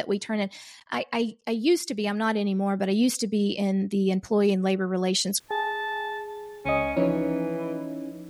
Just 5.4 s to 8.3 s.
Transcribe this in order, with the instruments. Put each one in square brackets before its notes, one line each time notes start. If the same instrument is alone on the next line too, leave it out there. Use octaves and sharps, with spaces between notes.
[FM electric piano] G#4 [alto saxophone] A5
[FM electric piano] C#2 D#5 [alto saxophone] C#4
[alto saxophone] E3 [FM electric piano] F3 C#4 D#4